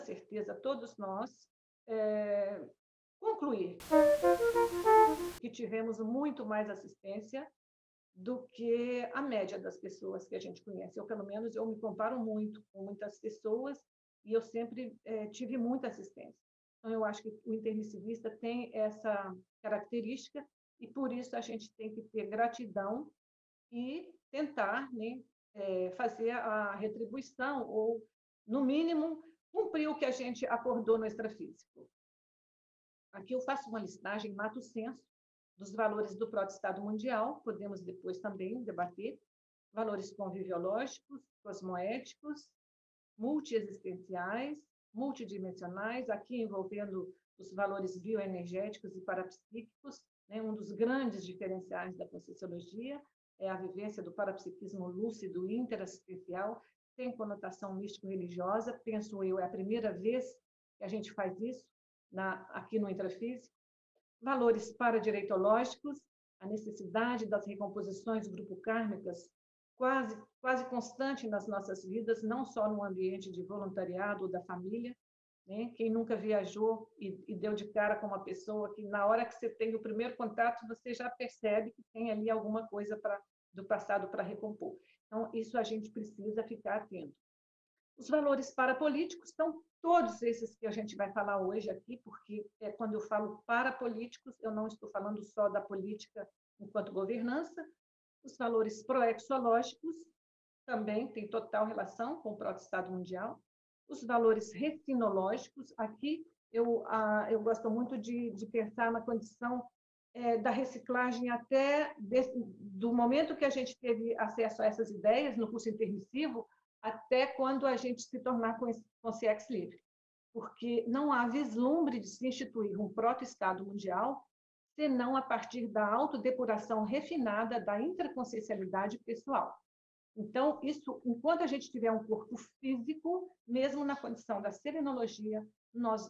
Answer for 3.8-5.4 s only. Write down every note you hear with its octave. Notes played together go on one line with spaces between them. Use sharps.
D#4 D5
F4 C5
A#4
F4 A#4
F4
G4 A4
F4
D#4
F4